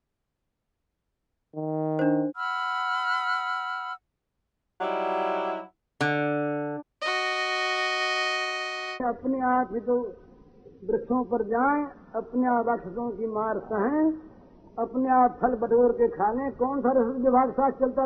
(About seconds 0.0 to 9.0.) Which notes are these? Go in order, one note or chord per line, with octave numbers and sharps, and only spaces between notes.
D#3
D4 C5
F#5 B5 E6 F6
F#3 G3 D#4 E4
D3
F#4 D#5